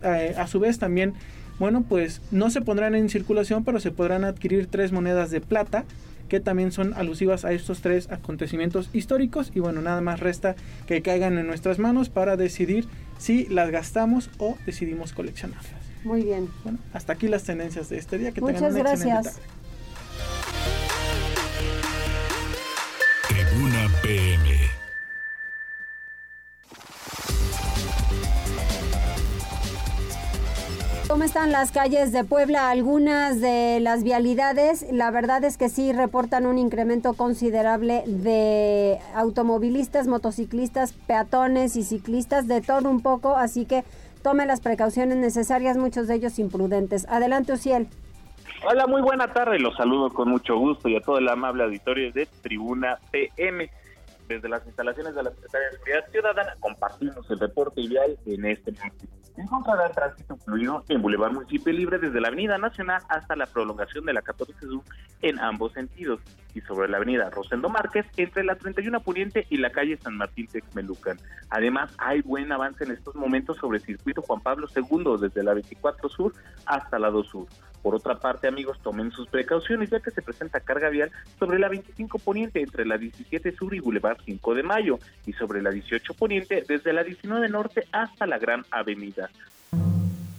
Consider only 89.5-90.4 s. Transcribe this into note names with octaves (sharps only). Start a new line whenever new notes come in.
G2 E3 F3